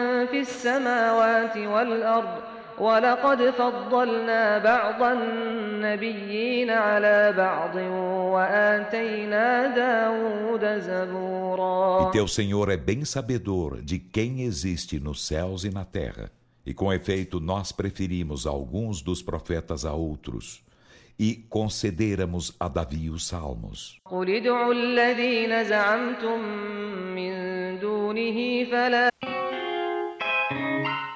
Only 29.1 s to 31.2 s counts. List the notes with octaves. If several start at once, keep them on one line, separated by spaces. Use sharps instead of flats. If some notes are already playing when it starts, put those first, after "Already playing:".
C4 F#4
F4 G#4 G5
C5 E5 G#5
C#3 D#4
A#5 C6 E6 F#6